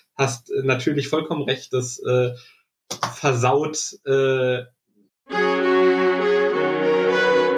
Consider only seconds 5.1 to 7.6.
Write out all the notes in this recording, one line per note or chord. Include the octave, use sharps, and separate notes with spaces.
F#3 C#4 G#4
F#4
G#4
D#3 F#3 C#4 F#4
A#4
B4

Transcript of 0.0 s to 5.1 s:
hast natürlich vollkommen recht, das äh, versaut, äh,